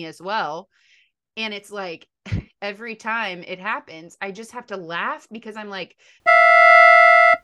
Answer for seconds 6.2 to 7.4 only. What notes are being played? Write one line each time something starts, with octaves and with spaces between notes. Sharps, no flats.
E5 F5